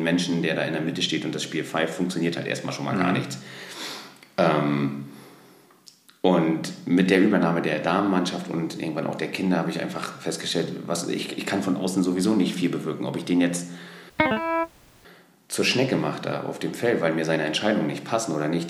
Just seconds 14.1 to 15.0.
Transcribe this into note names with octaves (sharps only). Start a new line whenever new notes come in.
D#4
C4
A3
E4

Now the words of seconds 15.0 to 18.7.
zur Schnecke mache da auf dem Feld, weil mir seine Entscheidungen nicht passen oder nicht,